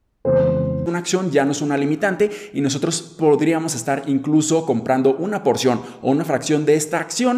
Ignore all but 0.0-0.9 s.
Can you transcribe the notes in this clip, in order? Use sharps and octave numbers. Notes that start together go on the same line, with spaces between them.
F2 C#3 E3 G#3 B3 C5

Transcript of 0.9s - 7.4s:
una acción ya no es una limitante y nosotros podríamos estar incluso comprando una porción o una fracción de esta acción